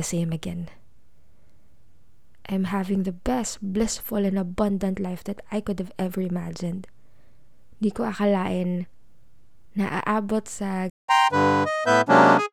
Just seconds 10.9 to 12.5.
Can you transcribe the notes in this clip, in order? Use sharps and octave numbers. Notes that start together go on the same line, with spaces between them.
G5 A#5 C6
G2 D3 B4
D#5
A2 B3 B4 E5 G6
C3 F#3 G#3 A#3 C#4 D4
G#4 G#5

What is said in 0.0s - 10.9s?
same again. I'm having the best, blissful, and abundant life that I could have ever imagined. Di ko akalain na aabot sa